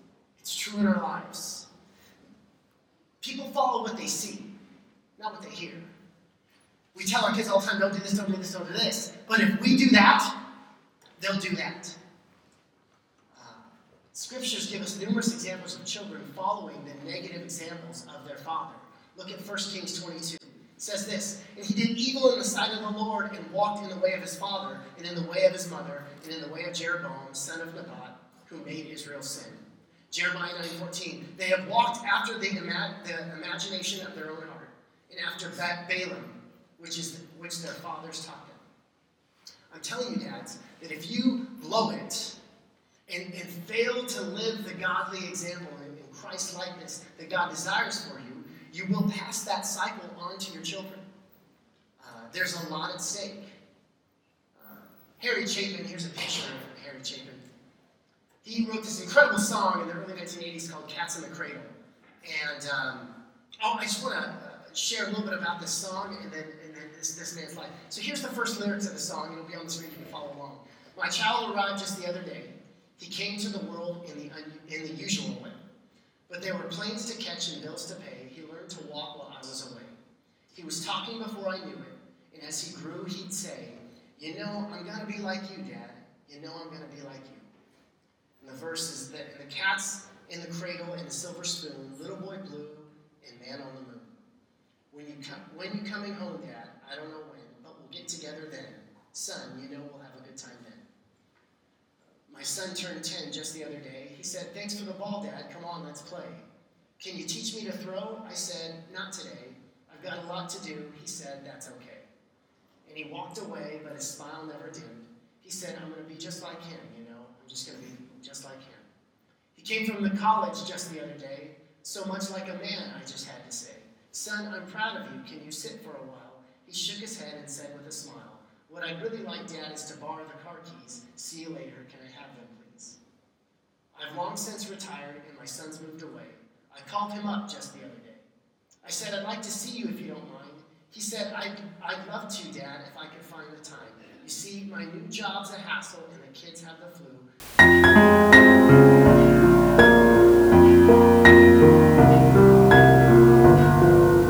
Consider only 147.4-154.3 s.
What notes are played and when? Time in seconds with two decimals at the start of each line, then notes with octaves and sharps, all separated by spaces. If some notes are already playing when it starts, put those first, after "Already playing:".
147.59 F2 A#6
147.84 G#6
147.96 G#3
148.32 C4 A#6
148.69 C#3
149.06 A#1
149.42 F3
149.78 A#3 G#6
150.15 A#2
150.52 F2
150.88 A#3
151.25 F2 A#6
151.62 D#3
151.98 C2
152.35 G3
152.71 C2 G#6
153.08 A#2
153.44 G1
153.81 F3